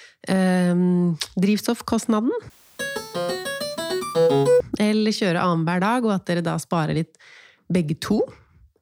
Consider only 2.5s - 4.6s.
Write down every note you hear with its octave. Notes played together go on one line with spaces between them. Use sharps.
C#5
A4
F3
F#4
C#5
D5
E4
F#4
D6
E3
C#3
B4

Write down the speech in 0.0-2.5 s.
Ehm, drivstoffkostnaden,